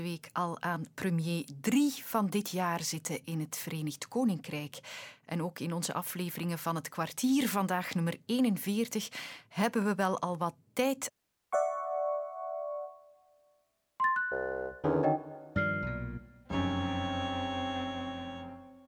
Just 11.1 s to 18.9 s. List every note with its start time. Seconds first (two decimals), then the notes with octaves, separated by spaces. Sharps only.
11.52 D5 E5 F#5 C#6
14.00 C6 A6
14.16 F#6
14.31 C2
14.84 E2 D3 D#3 C#4
15.03 F#3 D#4 D#5 G5
15.56 G2 D#3 F3 D5 F6 C7
15.82 B1 A#2
16.50 F1 F#2 C4 C#5